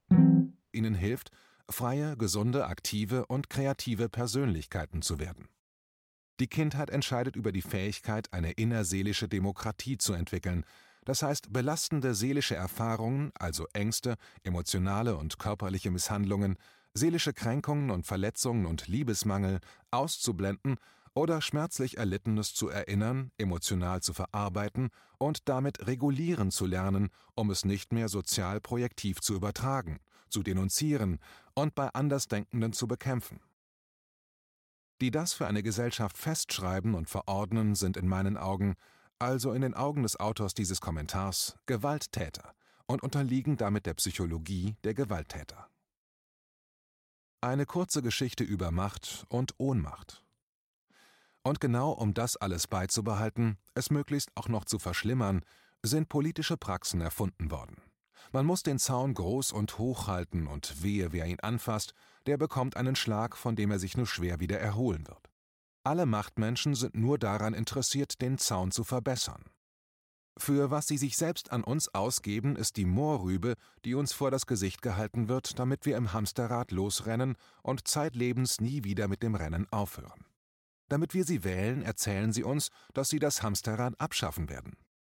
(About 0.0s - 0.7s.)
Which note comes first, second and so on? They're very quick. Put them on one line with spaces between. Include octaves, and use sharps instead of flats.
F#3 E3 C4